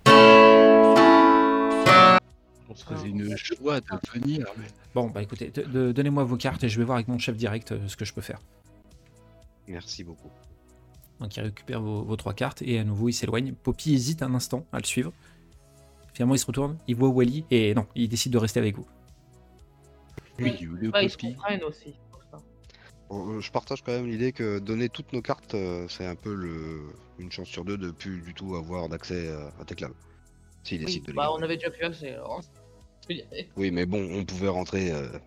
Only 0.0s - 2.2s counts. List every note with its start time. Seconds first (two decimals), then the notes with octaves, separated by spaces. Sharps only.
0.06 A3 C#4 E4
0.96 A3 C#4 E4
1.86 F#3 A#3 D4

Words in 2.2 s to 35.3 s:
On se faisait une joie de venir. mais- Bon, bah écoutez, donnez-moi vos cartes et je vais voir avec mon chef direct euh, ce que je peux faire. Merci beaucoup. Donc il récupère vos, vos trois cartes et à nouveau il s'éloigne. Poppy hésite un instant à le suivre. Finalement il se retourne, il voit Wally et non, il décide de rester avec vous. Oui, le Ouais, ils se comprennent aussi. Je partage quand même l'idée que donner toutes nos cartes, euh, c'est un peu le... une chance sur deux de plus du tout avoir d'accès euh, à Techlab. S'il Oui, décide de les bah, on avait déjà pu accès. alors. Je Oui, mais bon, on pouvait rentrer euh,